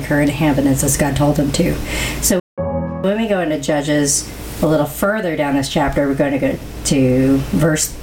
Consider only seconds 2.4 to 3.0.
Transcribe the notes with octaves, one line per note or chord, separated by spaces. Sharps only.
E1 E2 E3 C#5